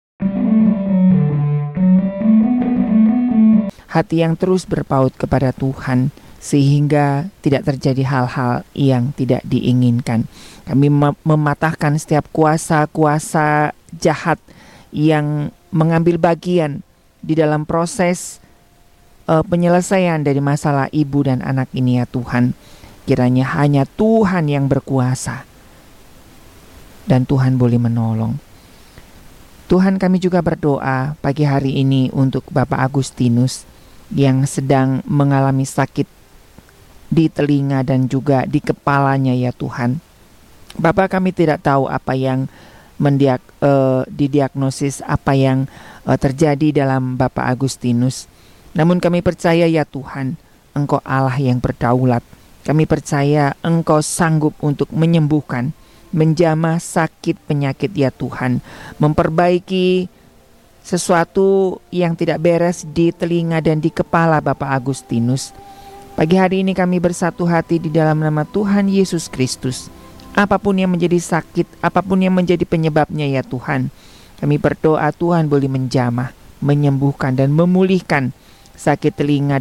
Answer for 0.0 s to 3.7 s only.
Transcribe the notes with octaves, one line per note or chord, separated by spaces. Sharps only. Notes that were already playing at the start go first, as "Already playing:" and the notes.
G3
B3
A3
F#3
G3
F#3
D3
D3
F#3
G3
A3
B3
A3
B3
G3
A3
B3
A3
G3